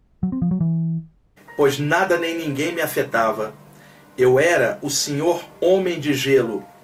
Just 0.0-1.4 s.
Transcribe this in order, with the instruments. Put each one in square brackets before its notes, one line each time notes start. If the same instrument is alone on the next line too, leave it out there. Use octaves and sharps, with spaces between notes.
[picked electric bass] F#3
C4
F3
F#3
E3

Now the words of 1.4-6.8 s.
pois nada nem ninguém me afetava. Eu era o senhor homem de gelo